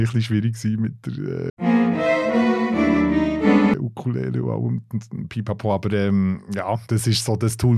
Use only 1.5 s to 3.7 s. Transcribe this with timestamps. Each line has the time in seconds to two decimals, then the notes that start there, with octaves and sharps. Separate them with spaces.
1.61 F3 A#3 B3 G#4
1.96 D#3 D#4 C5 E5
2.28 A3 A#3 F#4 B4
2.73 D#2 F#3 A3 D4 E4 D5
3.09 D#4
3.41 G3 G#3 B3 C#4 D4 A4